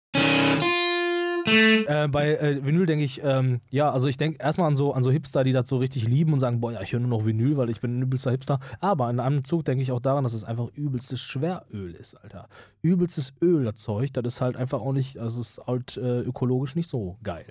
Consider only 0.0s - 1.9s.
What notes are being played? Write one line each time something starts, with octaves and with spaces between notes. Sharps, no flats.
D#3 C#4
F4
A3